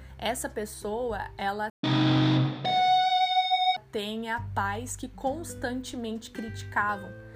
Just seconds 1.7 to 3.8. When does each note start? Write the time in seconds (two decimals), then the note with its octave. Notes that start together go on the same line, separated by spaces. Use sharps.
1.84 C3 D#4
2.66 F#5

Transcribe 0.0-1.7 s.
essa pessoa ela